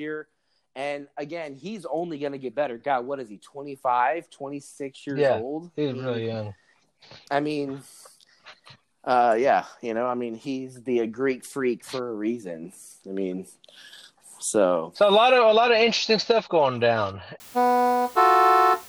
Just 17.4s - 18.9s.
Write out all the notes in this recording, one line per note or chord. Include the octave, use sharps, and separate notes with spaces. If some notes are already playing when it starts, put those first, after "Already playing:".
B3
F4 F#4 A4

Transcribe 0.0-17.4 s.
year. And again, he's only going to get better. God, what is he? 25, 26 years Yeah. old? He's really young. I mean, uh, yeah, you know, I mean, he's the Greek freak for a reason. I mean, so So a lot of a lot of interesting stuff going down